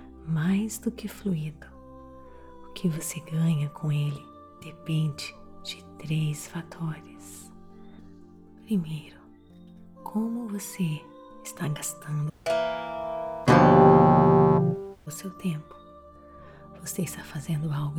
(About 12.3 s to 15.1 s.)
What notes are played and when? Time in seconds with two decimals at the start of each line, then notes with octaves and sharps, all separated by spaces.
12.46 E3 A#3
13.48 D#2 B2 D3 F3 G3 G4 B4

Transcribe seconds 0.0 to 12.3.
mais do que fluido. O que você ganha com ele depende de três fatores. Primeiro, como você está gastando